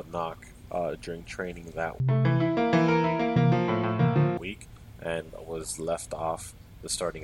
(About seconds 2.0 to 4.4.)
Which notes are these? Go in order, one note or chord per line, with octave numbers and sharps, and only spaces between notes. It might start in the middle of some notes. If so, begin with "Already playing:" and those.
Already playing: C3
A3
E3
E4
A#3
E3
A#4
E4
A#3
C3 E3 A#3
F3
A2
A2
C3 E3 A#3
D3 F3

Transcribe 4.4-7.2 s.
week and was left off the starting